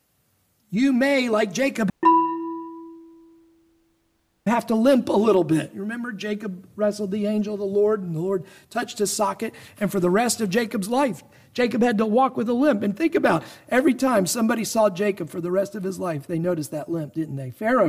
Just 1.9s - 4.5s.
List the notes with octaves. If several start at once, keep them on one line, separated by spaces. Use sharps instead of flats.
E4 B5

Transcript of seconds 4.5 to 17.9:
have to limp a little bit. You remember Jacob wrestled the angel of the Lord, and the Lord touched his socket, and for the rest of Jacob's life, Jacob had to walk with a limp. And think about every time somebody saw Jacob for the rest of his life, they noticed that limp, didn't they? Pharaoh